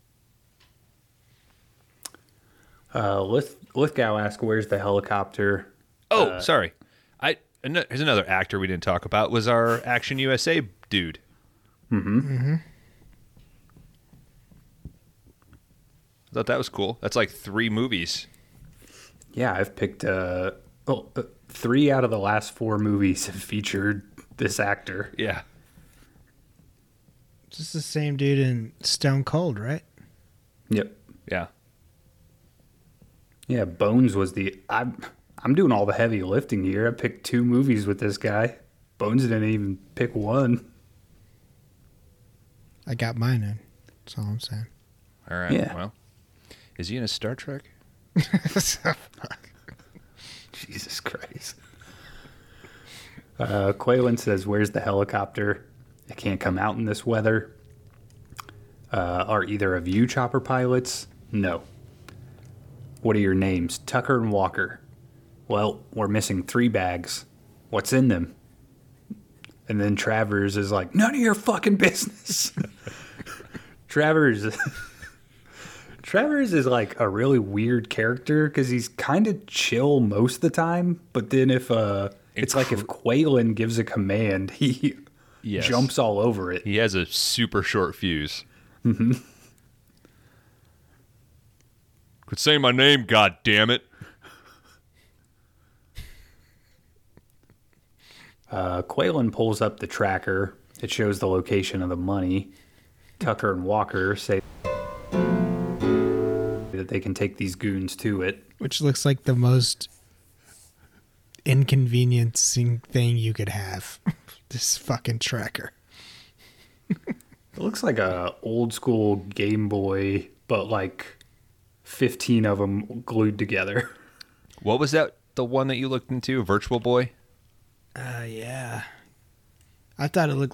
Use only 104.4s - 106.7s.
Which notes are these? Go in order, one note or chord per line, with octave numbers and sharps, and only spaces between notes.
B4 C5 D5
B2 F3 F#3 A3 B3
A2 A3 C#4 F#4 G#4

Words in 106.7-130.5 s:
that they can take these goons to it. Which looks like the most inconveniencing thing you could have. this fucking tracker. It looks like a old school Game Boy, but like fifteen of them glued together. What was that? The one that you looked into, Virtual Boy? Uh, yeah. I thought it looked